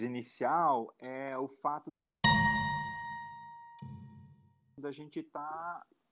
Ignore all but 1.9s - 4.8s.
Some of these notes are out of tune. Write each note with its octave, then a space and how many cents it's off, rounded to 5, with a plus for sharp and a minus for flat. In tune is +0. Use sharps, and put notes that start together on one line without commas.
A#5 +10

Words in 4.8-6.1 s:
da gente estar, tá,